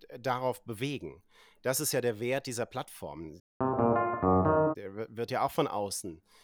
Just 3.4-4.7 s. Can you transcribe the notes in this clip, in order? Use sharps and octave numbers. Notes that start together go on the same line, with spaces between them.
C3
A#2
F4
F#2
D#3